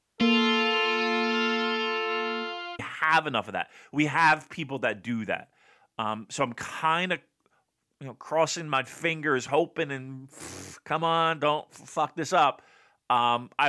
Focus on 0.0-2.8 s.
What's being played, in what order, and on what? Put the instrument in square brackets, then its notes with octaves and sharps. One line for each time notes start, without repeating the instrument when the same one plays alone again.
[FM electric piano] A#3 [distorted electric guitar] F4 [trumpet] A4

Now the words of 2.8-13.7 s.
have enough of that. We have people that do that. Um so I'm kind of you know crossing my fingers hoping and come on, don't f- fuck this up. Um I